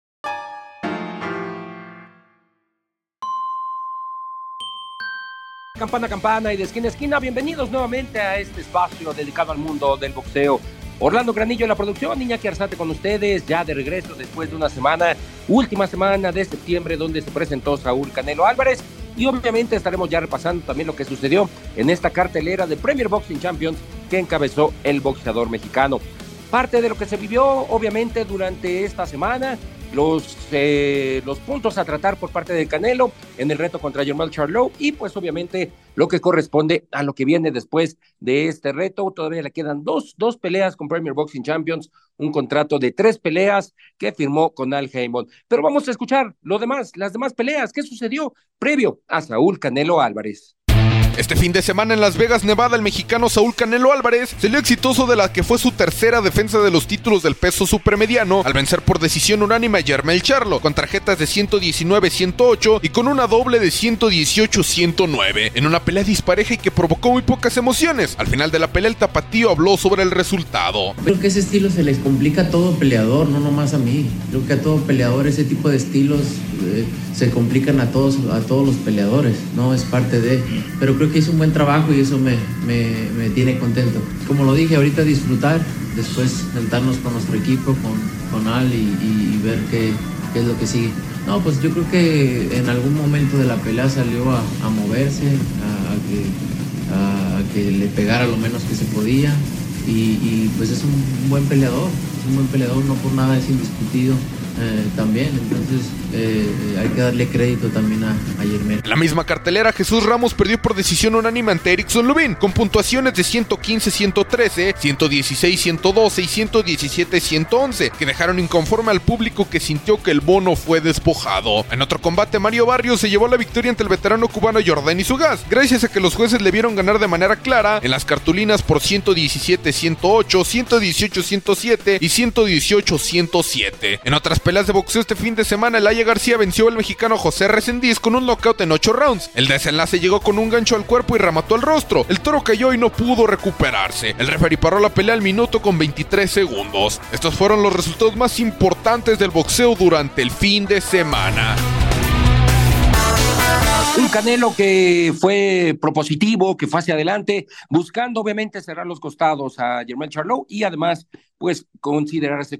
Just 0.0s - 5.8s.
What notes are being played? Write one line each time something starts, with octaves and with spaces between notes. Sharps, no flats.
D5 G#5 A#5
F3 F#3 G#3 A3 D#4 F5
A2 E3 F3 G4
C6
G7
G6